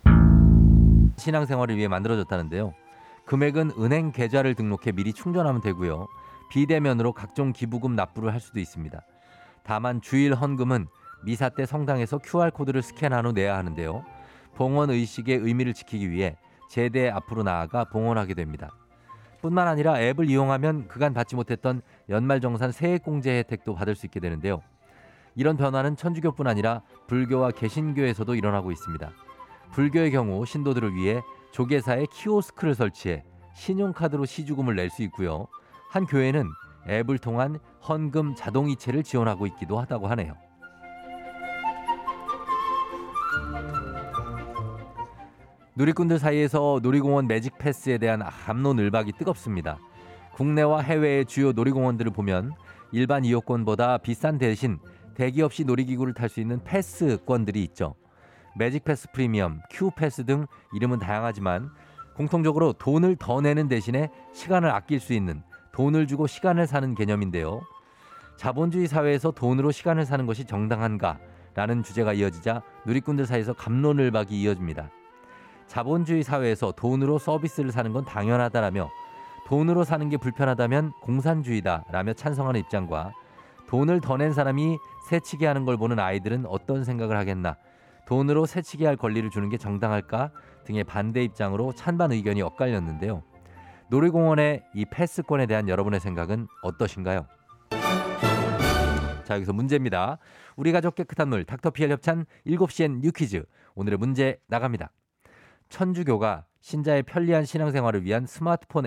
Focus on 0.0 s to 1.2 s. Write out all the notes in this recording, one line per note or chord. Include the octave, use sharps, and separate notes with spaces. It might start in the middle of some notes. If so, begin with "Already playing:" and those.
A1 D#2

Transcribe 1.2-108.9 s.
신앙생활을 위해 만들어졌다는데요. 금액은 은행 계좌를 등록해 미리 충전하면 되고요. 비대면으로 각종 기부금 납부를 할 수도 있습니다. 다만 주일 헌금은 미사 때 성당에서 QR코드를 스캔한 후 내야 하는데요. 봉헌 의식의 의미를 지키기 위해 제대 앞으로 나아가 봉헌하게 됩니다. 뿐만 아니라 앱을 이용하면 그간 받지 못했던 연말정산 세액공제 혜택도 받을 수 있게 되는데요. 이런 변화는 천주교뿐 아니라 불교와 개신교에서도 일어나고 있습니다. 불교의 경우 신도들을 위해 조계사에 키오스크를 설치해 신용카드로 시주금을 낼수 있고요. 한 교회는 앱을 통한 헌금 자동이체를 지원하고 있기도 하다고 하네요. 누리꾼들 사이에서 놀이공원 매직 패스에 대한 갑론을박이 뜨겁습니다. 국내와 해외의 주요 놀이공원들을 보면 일반 이용권보다 비싼 대신 대기 없이 놀이기구를 탈수 있는 패스권들이 있죠. 매직 패스 프리미엄, 큐 패스 등 이름은 다양하지만 공통적으로 돈을 더 내는 대신에 시간을 아낄 수 있는 돈을 주고 시간을 사는 개념인데요. 자본주의 사회에서 돈으로 시간을 사는 것이 정당한가? 라는 주제가 이어지자 누리꾼들 사이에서 감론을박이 이어집니다. 자본주의 사회에서 돈으로 서비스를 사는 건 당연하다라며 돈으로 사는 게 불편하다면 공산주의다라며 찬성하는 입장과 돈을 더낸 사람이 새치기 하는 걸 보는 아이들은 어떤 생각을 하겠나 돈으로 새치기 할 권리를 주는 게 정당할까 등의 반대 입장으로 찬반 의견이 엇갈렸는데요. 놀이공원의 이 패스권에 대한 여러분의 생각은 어떠신가요? 자, 여기서 문제입니다. 우리 가족 깨끗한 물 닥터피엘 협찬 7시엔 뉴퀴즈. 오늘의 문제 나갑니다. 천주교가 신자의 편리한 신앙생활을 위한 스마트폰